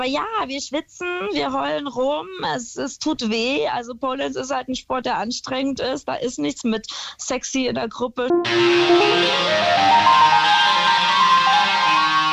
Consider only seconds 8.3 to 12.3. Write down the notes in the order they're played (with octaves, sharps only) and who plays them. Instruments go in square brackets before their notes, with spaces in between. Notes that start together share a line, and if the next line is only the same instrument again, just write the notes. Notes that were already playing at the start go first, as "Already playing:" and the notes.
Already playing: [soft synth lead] F4
[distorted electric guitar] A#2
C3
C#3
D#3
[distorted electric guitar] C3 [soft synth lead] F4
[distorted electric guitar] C#3 [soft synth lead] G#4
[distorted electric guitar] F3 [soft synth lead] A#4
[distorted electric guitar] G3 [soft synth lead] C5
[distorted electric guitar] F3 [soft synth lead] C#5
[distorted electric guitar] G#2 [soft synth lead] D#5
[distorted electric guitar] G2 [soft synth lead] F5
[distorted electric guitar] G2 [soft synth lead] G5
[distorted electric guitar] G#2
[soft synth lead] A#5
[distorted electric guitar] G#2
[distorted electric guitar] D#3 [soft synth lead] C6
[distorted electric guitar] D#3 [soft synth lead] A#5
[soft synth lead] G#5
[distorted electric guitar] F3 [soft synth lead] G#5
[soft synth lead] A#5
[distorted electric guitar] G3 [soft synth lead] C6
[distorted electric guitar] F3 [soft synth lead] C6
[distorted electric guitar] G3 [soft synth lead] A#5
[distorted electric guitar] F3
[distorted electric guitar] G3 [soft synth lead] C#6
[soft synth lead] C6
[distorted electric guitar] F3
[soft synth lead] C6
[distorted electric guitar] F3
[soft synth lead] G5
[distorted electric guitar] G3 [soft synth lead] G#5
[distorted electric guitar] G3 [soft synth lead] A#5
[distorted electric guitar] F3
[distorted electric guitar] D#3 [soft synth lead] C6
[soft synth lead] C#6
C#6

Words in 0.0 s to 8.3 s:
ja, wir schwitzen, wir heulen rum, es, es tut weh. Also Pole Dance ist halt ein Sport, der anstrengend ist. Da ist nichts mit sexy in der Gruppe,